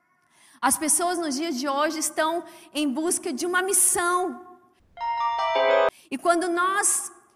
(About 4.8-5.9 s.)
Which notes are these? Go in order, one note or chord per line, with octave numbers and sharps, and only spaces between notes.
F5 A#5
A#5 D6
E5 G5 B5 D6
C#4 G#4 C5 E5 G#5 B5
B4 C#5 D#6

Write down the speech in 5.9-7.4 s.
E quando nós